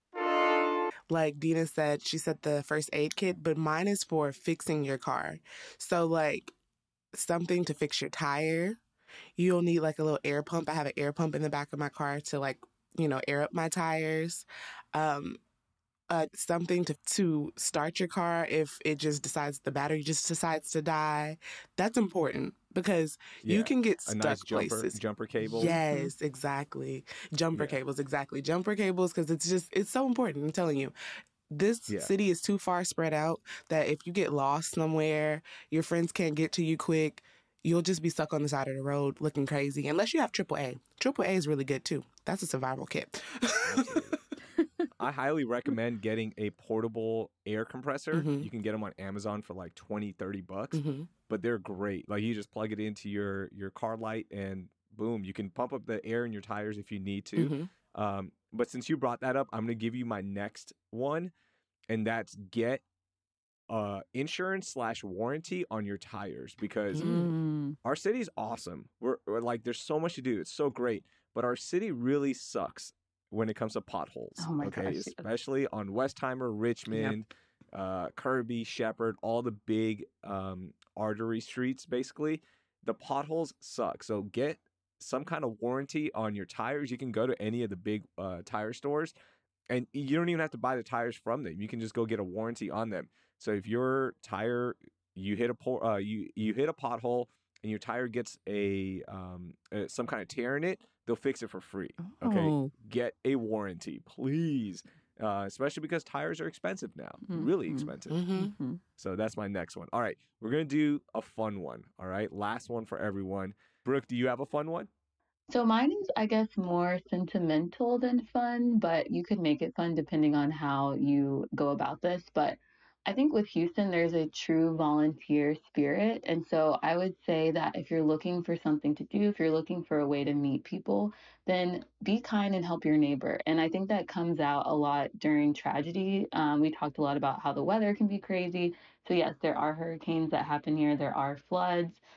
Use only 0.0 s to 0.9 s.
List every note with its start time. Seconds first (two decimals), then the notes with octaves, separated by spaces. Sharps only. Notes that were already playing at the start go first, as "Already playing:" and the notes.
0.16 D4 D#4 F4 A4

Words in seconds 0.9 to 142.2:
Like Dina said, she said the first aid kit, but mine is for fixing your car. So, like, something to fix your tire. You'll need like a little air pump. I have an air pump in the back of my car to, like, you know, air up my tires. Um, uh, something to, to start your car if it just decides the battery just decides to die. That's important because Yeah. you can get A stuck nice jumper places. jumper cable. Yes, exactly. Jumper Yeah. cables, exactly. Jumper cables, because it's just, it's so important. I'm telling you. This Yeah. city is too far spread out that if you get lost somewhere, your friends can't get to you quick, you'll just be stuck on the side of the road looking crazy. Unless you have AAA. AAA is really good too. That's a survival kit. I highly recommend getting a portable air compressor. Mhm. You can get them on Amazon for like 20, 30 bucks, hmm but they're great. Like you just plug it into your your car light and boom, you can pump up the air in your tires if you need to. hmm Um, but since you brought that up, I'm going to give you my next one, and that's get uh insurance slash warranty on your tires because Mm. our city's awesome. We're, we're like there's so much to do. It's so great, but our city really sucks when it comes to potholes. Oh my okay, gosh, especially on Westheimer, Richmond, uh, Kirby, Shepherd, all the big um, artery streets. Basically, the potholes suck. So get some kind of warranty on your tires, you can go to any of the big uh, tire stores and you don't even have to buy the tires from them. You can just go get a warranty on them. So if your tire you hit a por- uh, you you hit a pothole and your tire gets a um uh, some kind of tear in it, they'll fix it for free. Okay, Oh. get a warranty, please. Uh, especially because tires are expensive now, really Mhm. expensive. hmm Mhm. So that's my next one. All right, we're gonna do a fun one. All right, last one for everyone. Brooke, do you have a fun one? So mine is, I guess, more sentimental than fun, but you could make it fun depending on how you go about this. But I think with Houston, there's a true volunteer spirit. And so I would say that if you're looking for something to do, if you're looking for a way to meet people, then be kind and help your neighbor. And I think that comes out a lot during tragedy. Um, we talked a lot about how the weather can be crazy. So, yes, there are hurricanes that happen here, there are floods.